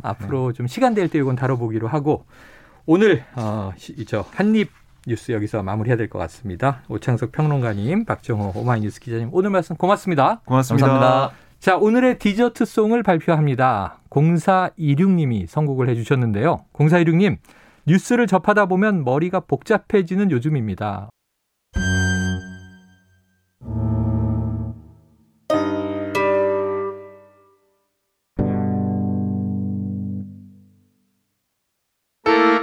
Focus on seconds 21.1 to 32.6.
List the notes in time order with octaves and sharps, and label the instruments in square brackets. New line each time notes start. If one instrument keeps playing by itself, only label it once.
[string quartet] F#2 G6 [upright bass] F#3
[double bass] D#2 A2
[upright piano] G2 D#4 [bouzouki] D#5
[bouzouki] G3
[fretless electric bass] G2 B2 D3
[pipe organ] A3 A#3 A#4 [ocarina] E4 [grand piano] A4